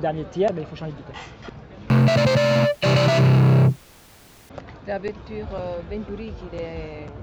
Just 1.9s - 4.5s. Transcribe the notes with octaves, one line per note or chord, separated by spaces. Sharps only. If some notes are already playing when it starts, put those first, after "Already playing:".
Already playing: C3 A3
E5
D5
C5
D5
C3 E3 G3 D5
D5
E5